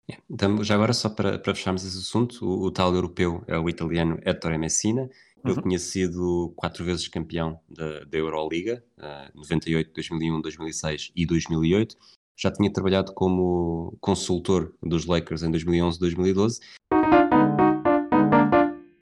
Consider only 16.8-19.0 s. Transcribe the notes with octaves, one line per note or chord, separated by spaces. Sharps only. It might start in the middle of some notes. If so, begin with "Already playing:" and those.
D#4 F#4
D#4
D4 F4
D3 G#3 B3 D#4
D#4 F#4
D4 F4
D3 G#3 B3 D#4
A#3 D4
D4 F4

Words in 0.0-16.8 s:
Então, já agora, só para, para fecharmos esse assunto, o, o tal europeu é o italiano Ettore Messina, ele uhum. tinha sido quatro vezes campeão da, da Euroliga, uh, 98, 2001, 2006 e 2008. Já tinha trabalhado como consultor dos Lakers em 2011 2012